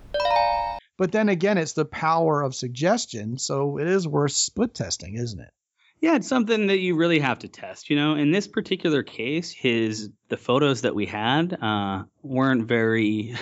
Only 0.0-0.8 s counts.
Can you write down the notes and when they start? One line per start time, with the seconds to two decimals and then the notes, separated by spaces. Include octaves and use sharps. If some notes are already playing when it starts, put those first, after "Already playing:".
0.14 D5
0.20 B5
0.25 F5
0.31 A#5
0.36 G#5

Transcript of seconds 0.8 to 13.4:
But then again, it's the power of suggestion. So it is worth split testing, isn't it? Yeah, it's something that you really have to test. You know, in this particular case, his the photos that we had uh, weren't very